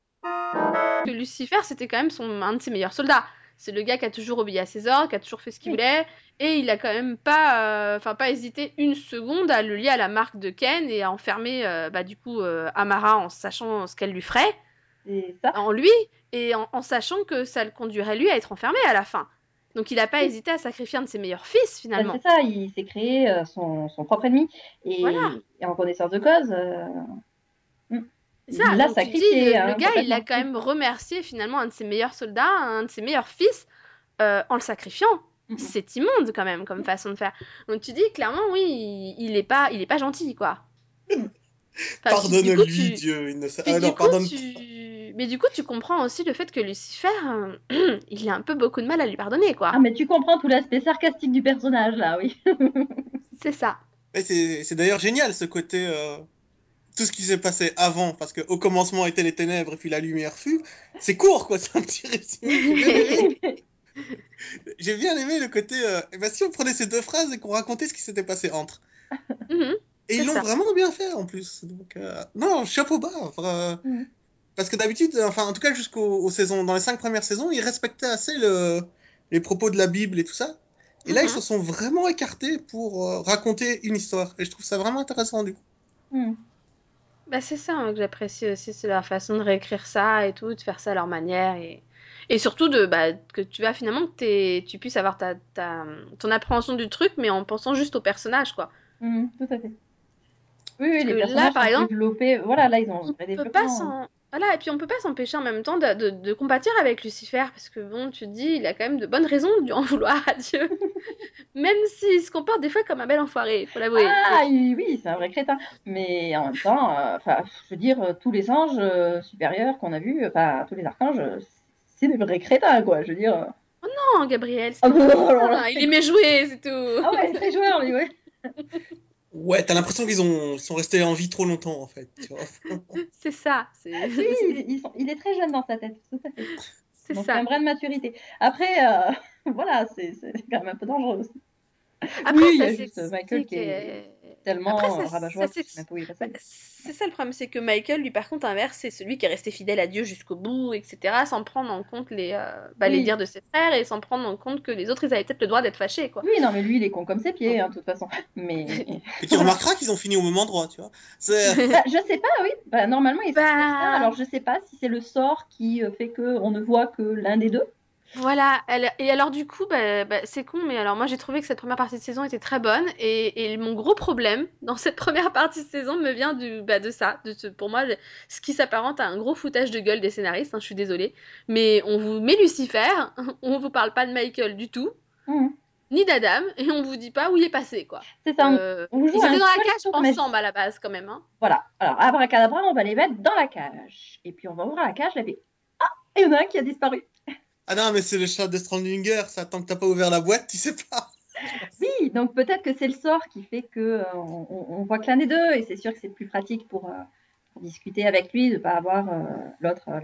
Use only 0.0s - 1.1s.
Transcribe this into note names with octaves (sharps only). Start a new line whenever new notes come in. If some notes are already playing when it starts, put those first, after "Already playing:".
F4 A#5 D#6
E3 F3 G3 A3 A#3 D#4
E4 A4 C#5 D#5 E5 F#5